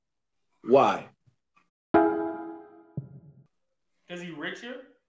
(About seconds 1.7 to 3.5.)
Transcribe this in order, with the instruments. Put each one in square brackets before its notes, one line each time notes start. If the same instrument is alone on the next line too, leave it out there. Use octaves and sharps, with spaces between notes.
[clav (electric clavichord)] E4 G#4 F5 G5